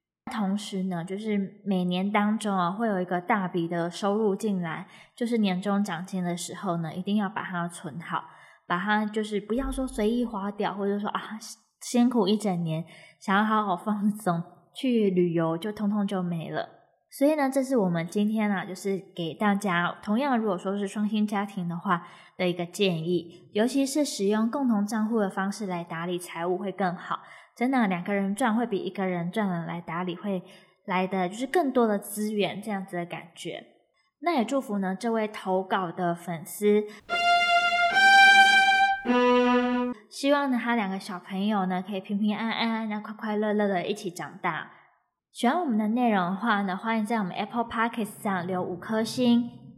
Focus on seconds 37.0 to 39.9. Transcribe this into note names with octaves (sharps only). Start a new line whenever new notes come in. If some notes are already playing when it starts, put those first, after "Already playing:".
F5
G5
B3